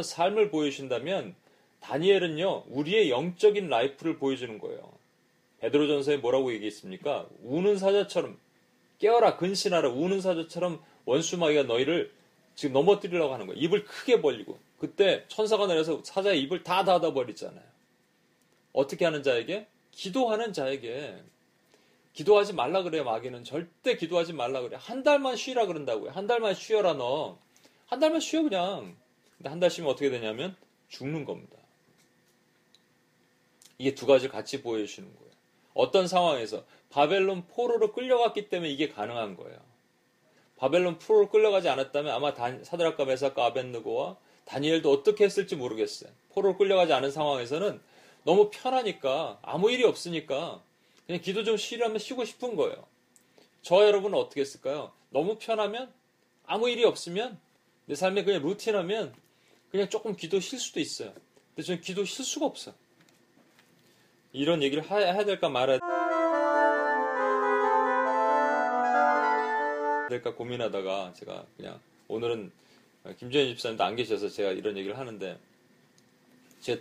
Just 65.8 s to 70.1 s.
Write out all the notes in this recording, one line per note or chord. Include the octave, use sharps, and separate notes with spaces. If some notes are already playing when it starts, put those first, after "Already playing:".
Already playing: F4
E4 C5
E4 E5
D4 D5
A4
C4
C4
B4
G#4 C5
G#4 B4
C4 A4
C4 B4
A4 E5
D4
B3
B3
G#5
D4 F5
C6
A4
B5
A4 A5
D4
A4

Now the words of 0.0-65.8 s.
삶을 보여주신다면 다니엘은요 우리의 영적인 라이프를 보여주는 거예요. 베드로전서에 뭐라고 얘기했습니까? 우는 사자처럼 깨어라 근신하라 우는 사자처럼 원수마귀가 너희를 지금 넘어뜨리려고 하는 거예요. 입을 크게 벌리고. 그때 천사가 내려서 사자의 입을 다 닫아 버리잖아요. 어떻게 하는 자에게? 기도하는 자에게. 기도하지 말라 그래요, 마귀는. 절대 기도하지 말라 그래. 한 달만 쉬라 그런다고요. 한 달만 쉬어라, 너. 한 달만 쉬어, 그냥. 근데 한달 쉬면 어떻게 되냐면 죽는 겁니다. 이게 두 가지를 같이 보여주시는 거예요. 어떤 상황에서 바벨론 포로로 끌려갔기 때문에 이게 가능한 거예요. 바벨론 포로로 끌려가지 않았다면 아마 사드락과 메삭과 아벤느고와 다니엘도 어떻게 했을지 모르겠어요. 포로로 끌려가지 않은 상황에서는 너무 편하니까 아무 일이 없으니까 그냥 기도 좀 쉬려면 쉬고 싶은 거예요. 저 여러분은 어떻게 했을까요? 너무 편하면 아무 일이 없으면 내 삶에 그냥 루틴하면 그냥 조금 기도 쉴 수도 있어요. 근데 저는 기도 쉴 수가 없어요. 이런 얘기를 해야 될까 말아야